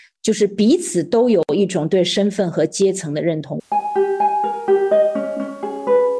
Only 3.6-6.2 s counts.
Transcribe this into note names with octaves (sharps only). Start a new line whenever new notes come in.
G#5
G4
G#5
A#4
G4
D#5
C#4
C#4
G#4
B4